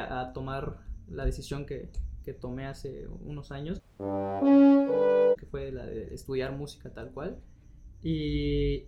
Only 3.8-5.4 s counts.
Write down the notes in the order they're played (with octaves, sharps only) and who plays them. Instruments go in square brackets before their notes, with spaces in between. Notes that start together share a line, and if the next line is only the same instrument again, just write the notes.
[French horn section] G2
C#4
D3 G3 A#4 B4